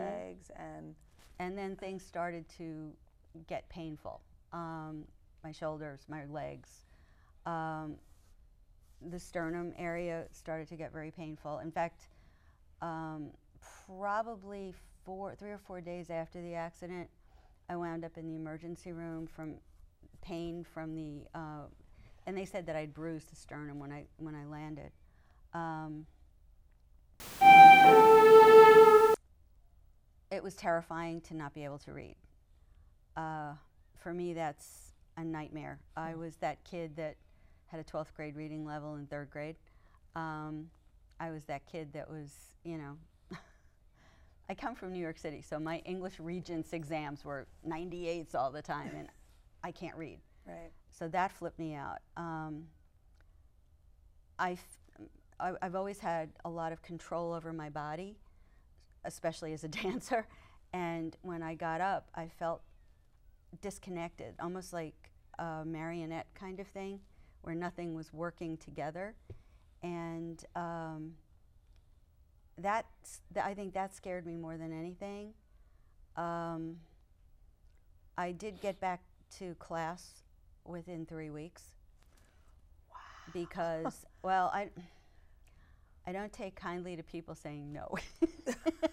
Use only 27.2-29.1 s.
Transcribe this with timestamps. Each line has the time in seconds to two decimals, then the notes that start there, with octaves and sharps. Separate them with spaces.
27.42 G5
27.88 A4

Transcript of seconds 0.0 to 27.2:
eggs and And then things started to get painful. Um, my shoulders, my legs, um, the sternum area started to get very painful. In fact, um, probably four, three or four days after the accident, I wound up in the emergency room from pain from the, uh, and they said that I'd bruised the sternum when I when I landed. Um,